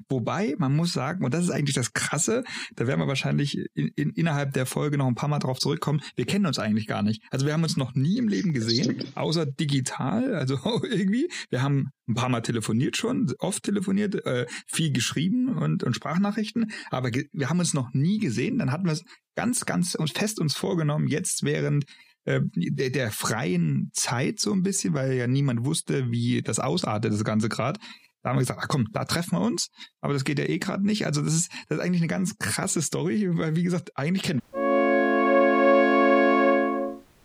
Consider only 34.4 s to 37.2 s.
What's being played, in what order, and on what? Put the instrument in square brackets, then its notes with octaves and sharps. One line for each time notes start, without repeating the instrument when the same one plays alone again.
[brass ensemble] A3 C#4 F4 C#5